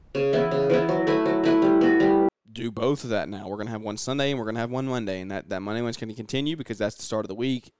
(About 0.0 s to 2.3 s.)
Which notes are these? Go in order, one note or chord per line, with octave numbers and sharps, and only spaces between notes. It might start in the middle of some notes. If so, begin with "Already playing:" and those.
C#3
E3 B3 E4
C#3
E3 B3 E4
F#3
A3 E4 B4
F#3
A3 E4 B4
G3
B3 F#4
G3